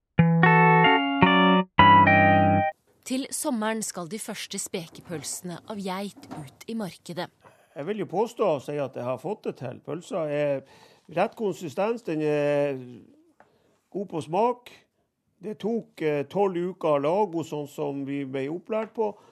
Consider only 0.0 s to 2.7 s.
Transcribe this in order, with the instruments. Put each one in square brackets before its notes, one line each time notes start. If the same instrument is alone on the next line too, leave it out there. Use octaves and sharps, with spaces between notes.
[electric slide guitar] E3
[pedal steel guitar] F#4 A4
[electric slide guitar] C#4 F5
[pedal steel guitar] F#3 D5
[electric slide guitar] G2 E3 C#4 [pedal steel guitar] B5
[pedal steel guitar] D#5 G5